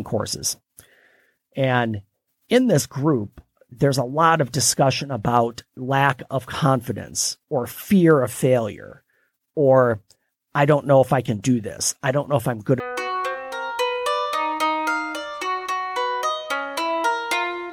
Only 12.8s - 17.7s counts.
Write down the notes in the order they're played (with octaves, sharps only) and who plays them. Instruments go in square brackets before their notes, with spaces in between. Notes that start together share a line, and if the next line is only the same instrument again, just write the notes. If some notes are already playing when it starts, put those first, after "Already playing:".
Already playing: [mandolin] B3
F#4
C4
A#4
B4
D5
D#4
D#4
F5
D5
F#4
F#4
B4
D#5
C#4
E4
A#4
F4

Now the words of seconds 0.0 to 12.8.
courses. And in this group, there's a lot of discussion about lack of confidence or fear of failure or I don't know if I can do this. I don't know if I'm good